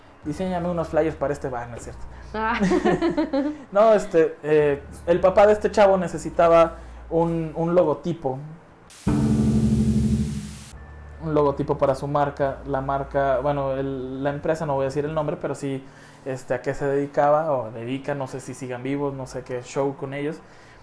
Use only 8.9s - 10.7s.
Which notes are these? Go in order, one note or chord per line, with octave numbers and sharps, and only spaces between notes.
D#1 C#2 A3 D4